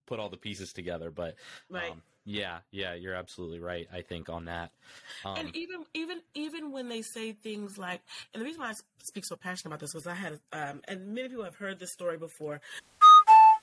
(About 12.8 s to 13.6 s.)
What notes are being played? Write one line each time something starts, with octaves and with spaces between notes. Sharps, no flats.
D#6
A5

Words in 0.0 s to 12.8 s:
put all the pieces together, but right. Um, yeah, yeah, you're absolutely right. I think on that. Um, and even even even when they say things like, and the reason why I speak so passionate about this was I had, um, and many people have heard this story before,